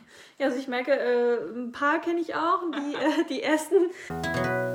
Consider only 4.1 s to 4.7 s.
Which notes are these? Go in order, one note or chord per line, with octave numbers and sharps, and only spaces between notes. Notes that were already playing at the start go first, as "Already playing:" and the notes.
Already playing: E2
E4
B2 F#3
B4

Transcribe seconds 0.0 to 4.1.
Ja, also ich merke, äh, ein paar kenne ich auch. Die, äh, die ersten,